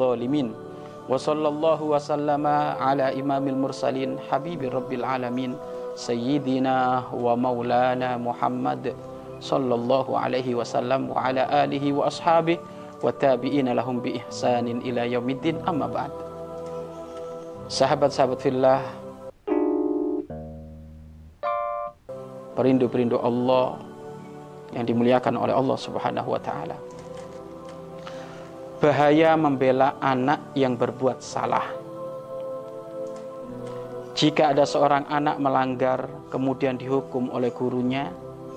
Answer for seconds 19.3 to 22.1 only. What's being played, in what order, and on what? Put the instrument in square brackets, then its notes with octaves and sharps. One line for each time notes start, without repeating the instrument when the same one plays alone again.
[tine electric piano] D4 D#4 F4 F#4 G#4
D#2
D5 F5 C6 D6